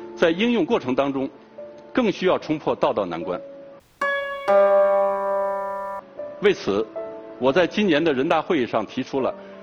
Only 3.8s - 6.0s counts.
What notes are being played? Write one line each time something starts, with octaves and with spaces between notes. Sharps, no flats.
C#5
G3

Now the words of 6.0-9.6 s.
为此，我在今年的人大会议上提出了